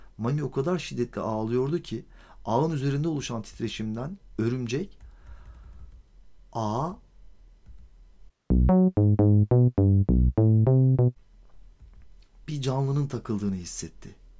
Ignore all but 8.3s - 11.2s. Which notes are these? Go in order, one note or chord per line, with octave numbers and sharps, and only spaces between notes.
B1
F#3
G#2
G#2
B2
G2
B1
A2
C3
B2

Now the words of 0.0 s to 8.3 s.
Mami o kadar şiddetle ağlıyordu ki ağın üzerinde oluşan titreşimden örümcek ağa